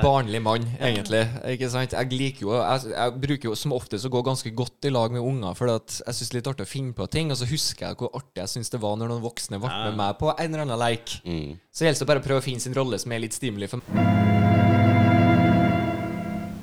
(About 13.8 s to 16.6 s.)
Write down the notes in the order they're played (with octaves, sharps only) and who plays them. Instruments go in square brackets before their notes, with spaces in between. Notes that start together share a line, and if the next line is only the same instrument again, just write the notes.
[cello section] F2 G#2 B2 G#3 E4 F5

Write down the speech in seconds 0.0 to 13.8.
barnlig mann, egentlig. Ikke sant? Jeg liker jo Jeg, jeg bruker jo som oftest å gå ganske godt i lag med unger, for jeg syns det er litt artig å finne på ting. Og så husker jeg hvor artig jeg syns det var når noen voksne ble Ja. med meg på en eller annen leik. Mm. Så gjelder det bare å prøve å finne sin rolle som er litt stimuli for